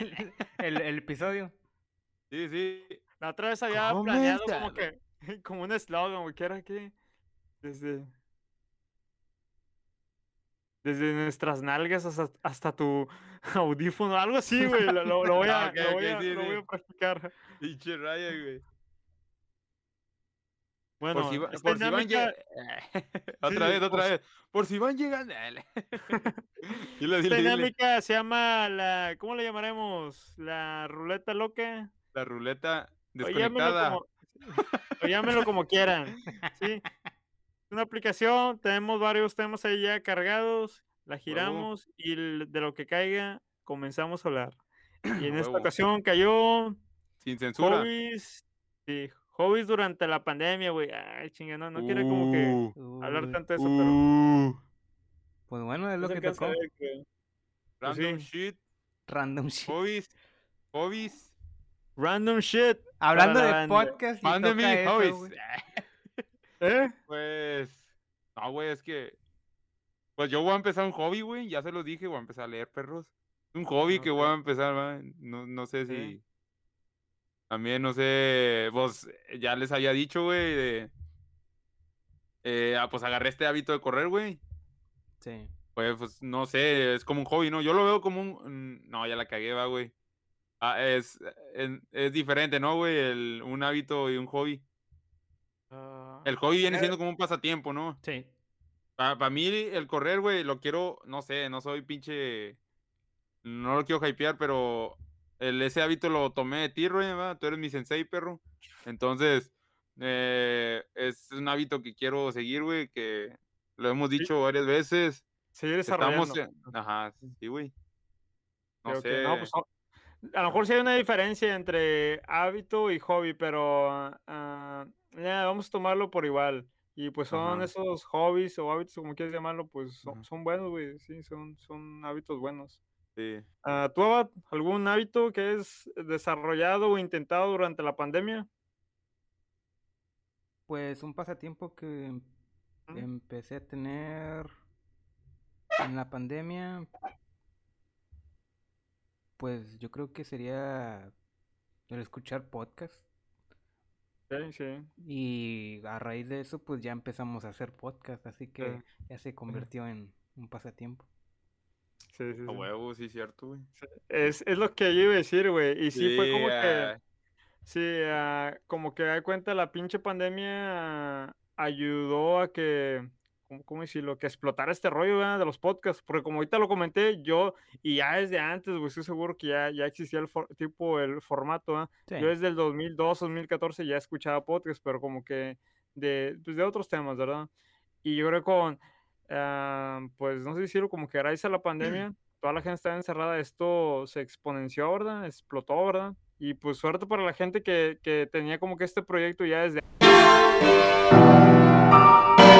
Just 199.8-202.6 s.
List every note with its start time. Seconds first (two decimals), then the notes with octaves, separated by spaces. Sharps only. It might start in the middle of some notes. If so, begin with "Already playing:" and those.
200.01 A3 F4 G4
200.61 G2
201.11 B1 B2 E3
201.91 A#5 D6 E6
202.38 C2 F#3 A#3 F#7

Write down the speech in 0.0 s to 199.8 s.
el, el episodio. Sí, sí. La otra vez había planeado como que, como un eslogan, güey, que era que desde, desde nuestras nalgas hasta, hasta tu audífono, algo así, güey, lo, lo- lo voy, a, Ah, lo voy a- sí, lo sí. voy a practicar. Pinche Ryan, güey. Bueno, por si, va- esta por si van dinámica- llegando. otra Sí, vez, otra por si- vez. Por si van llegando. dile, esta dile. dinámica se llama la, ¿cómo le llamaremos? La ruleta loca. La ruleta O llámelo desconectada. como- O llámenlo como quieran. ¿sí? Es una aplicación, tenemos varios temas ahí ya cargados, la giramos y de lo que caiga comenzamos a hablar. Y en esta ocasión cayó Sin censura. hobbies, sí, hobbies durante la pandemia, güey. Ay, chinga, no, no quiero como que Uh, hablar tanto de eso, pero... uh, Pues bueno, es lo se que tocó. creo. Random sí. shit. Random shit. Hobbies. Hobbies. Random shit. Hablando de podcast y Mándeme eso, hobbies. ¿Eh? Pues. No, güey, es que. Pues yo voy a empezar un hobby, güey. Ya se los dije, voy a empezar a leer perros. Un hobby que voy a empezar, ¿va? No, no sé si. Sí. También, no sé. Pues ya les había dicho, güey. De... eh, ah, pues agarré este hábito de correr, güey. Sí. Pues, pues, no sé, es como un hobby, ¿no? Yo lo veo como un... mm, No, ya la cagué, va, güey. Ah, es, es, es diferente, ¿no, güey? El- un hábito y un hobby. El hobby viene siendo como un pasatiempo, ¿no? Sí. Para mí el correr, güey, lo quiero, no sé, no soy pinche... No lo quiero hypear, pero el, ese hábito lo tomé de ti, güey, ¿va? Tú eres mi sensei, perro. Entonces, eh, es un hábito que quiero seguir, güey, que lo hemos dicho varias veces. seguir desarrollando. Estamos Ajá, sí, güey. No Creo que sé. no, pues, a lo mejor sí hay una diferencia entre hábito y hobby, pero ah, ya, vamos a tomarlo por igual. Y pues son Ajá. esos hobbies o hábitos, como quieras llamarlo, pues son, buenos, güey. Sí, son, son hábitos buenos. Sí. Ah, ¿Tú, Abad, algún hábito que es desarrollado o intentado durante la pandemia? Pues un pasatiempo que em- empecé a tener en la pandemia, pues yo creo que sería el escuchar podcast. Sí, sí. Y a raíz de eso, pues ya empezamos a hacer podcast, así que Sí. ya se convirtió en un pasatiempo. Sí, sí, A huevo, sí, cierto, güey. Es, es lo que yo iba a decir, güey. Y sí, fue como que... Sí, ah, como que da cuenta la pinche pandemia ayudó a que, ¿cómo, cómo decirlo? Que explotara este rollo, ¿verdad? de los podcasts. Porque como ahorita lo comenté, yo, y ya desde antes, güey, estoy seguro que ya, ya existía el for- tipo, el formato. Sí. Yo desde el 2002, 2014 ya escuchaba podcasts, pero como que de, pues de otros temas, ¿verdad? Y yo creo que con, ah, pues no sé decirlo, como que gracias a la pandemia, toda la gente estaba encerrada, esto se exponenció, ¿verdad? Explotó, ¿verdad? Y pues suerte para la gente que, que tenía como que este proyecto ya desde